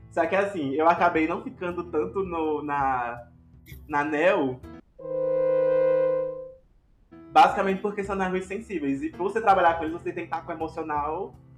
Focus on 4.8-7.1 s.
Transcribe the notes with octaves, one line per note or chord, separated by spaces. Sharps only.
D#3 B4 C5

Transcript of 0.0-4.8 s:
Só que assim, eu acabei não ficando tanto no, na, na NEL,